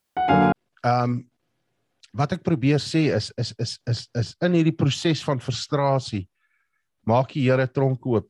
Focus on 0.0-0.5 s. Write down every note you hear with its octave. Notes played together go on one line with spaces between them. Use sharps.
F#5
D3 F#3 A#3 F5 G#5